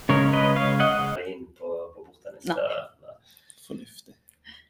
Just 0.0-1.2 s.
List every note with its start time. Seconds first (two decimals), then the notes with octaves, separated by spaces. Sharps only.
0.09 C#3 G#3 C#4 A#4 C#5
0.33 B4 D#5
0.56 C#5 F5
0.80 D#5 F#5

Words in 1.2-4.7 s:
det inn på, på bordtennis. Nei. Fornuftig.